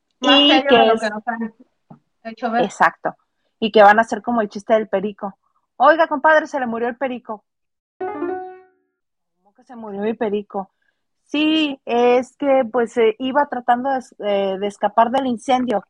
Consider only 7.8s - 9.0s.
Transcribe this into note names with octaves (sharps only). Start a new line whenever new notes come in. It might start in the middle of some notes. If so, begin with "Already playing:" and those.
F#4
G#4
D4
F4
F#4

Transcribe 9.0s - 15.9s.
¿Cómo que se murió mi perico? Sí, es que pues eh, iba tratando eh, de, escapar del incendio.